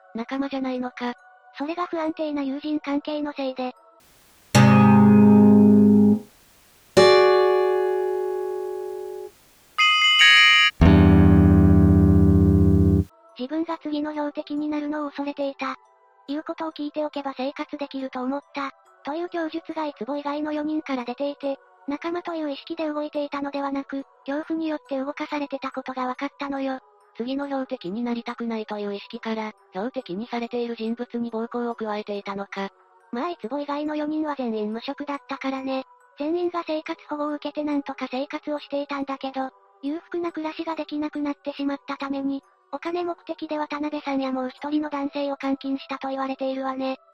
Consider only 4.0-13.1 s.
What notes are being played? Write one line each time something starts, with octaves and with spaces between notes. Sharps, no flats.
G#2 C3 G#3
F#4 G#4 D5
D#6 C7 D#7 F#7
C7 F#7
G#6 A#6 C#7 D7 F7 F#7
D7 F#7
E2 G2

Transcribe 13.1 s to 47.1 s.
自分が次の標的になるのを恐れていた。言うことを聞いておけば生活できると思った。という供述がいつぼ以外の4人から出ていて、仲間という意識で動いていたのではなく、恐怖によって動かされてたことが分かったのよ。次の標的になりたくないという意識から、標的にされている人物に暴行を加えていたのか。まあいつぼ以外の4人は全員無職だったからね。全員が生活保護を受けてなんとか生活をしていたんだけど、裕福な暮らしができなくなってしまったために、お金目的で渡辺さんやもう一人の男性を監禁したと言われているわね。